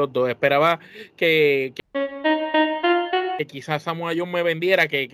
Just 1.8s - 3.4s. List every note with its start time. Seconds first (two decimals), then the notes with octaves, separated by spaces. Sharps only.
1.95 C#4
2.25 D#4
2.54 D#4
2.83 F4
3.13 F#4